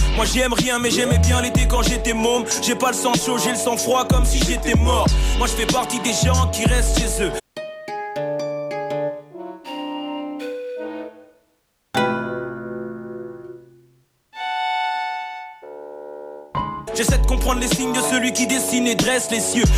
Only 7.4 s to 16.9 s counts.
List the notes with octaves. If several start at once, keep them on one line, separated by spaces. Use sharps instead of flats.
D#5
G#4
D3
D6
G#4
D3
F#3 E4 F4
F2 C4 D4 A#5
B4
A2 A3 D#4
A1 C3 F4 F#4 B4
F#5 A5
D2
D3 G#3 E4 B5 C6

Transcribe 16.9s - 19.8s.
J'essaie de comprendre les signes de celui qui dessine et dresse les cieux.